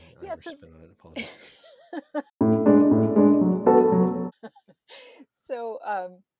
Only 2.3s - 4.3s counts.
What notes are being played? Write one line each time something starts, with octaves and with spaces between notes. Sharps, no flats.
A2
G#3 D4
A2
G#3 D4
F#3
B3 F#4 A4
F#3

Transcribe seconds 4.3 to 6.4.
so, um,